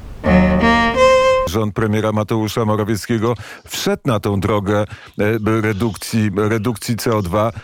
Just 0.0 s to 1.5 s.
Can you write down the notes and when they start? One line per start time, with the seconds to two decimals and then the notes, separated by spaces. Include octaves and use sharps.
0.24 D#2 F#3
0.61 A#3
0.97 C5